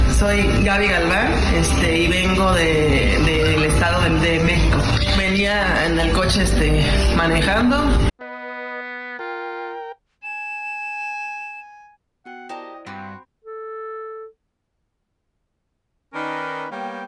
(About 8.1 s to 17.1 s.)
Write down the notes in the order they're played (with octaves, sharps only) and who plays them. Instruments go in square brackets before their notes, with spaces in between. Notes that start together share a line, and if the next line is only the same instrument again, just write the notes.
[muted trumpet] B3 [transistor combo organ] B4 D#5
[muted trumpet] F4 [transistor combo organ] A#4 G5
[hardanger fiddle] G#5 [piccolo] E7
[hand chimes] B3 F#4 G5 [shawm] F#5
[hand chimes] E4 C5 D5 [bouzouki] G4 A#4 A5 [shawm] D#5
[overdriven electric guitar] G2 [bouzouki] C4 [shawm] F#4 [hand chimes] B5 D6
[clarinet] A4
[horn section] D#3 C#4 D#4 A#4 B4 D5
G3 A#3 B3 C#5 G5